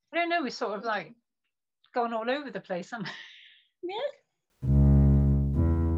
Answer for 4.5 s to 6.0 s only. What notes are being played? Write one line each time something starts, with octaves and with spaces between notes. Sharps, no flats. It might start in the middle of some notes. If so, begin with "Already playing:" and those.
C#2
E2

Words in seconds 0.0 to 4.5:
I don't know. We sort of like gone all over the place. Am I? Yeah.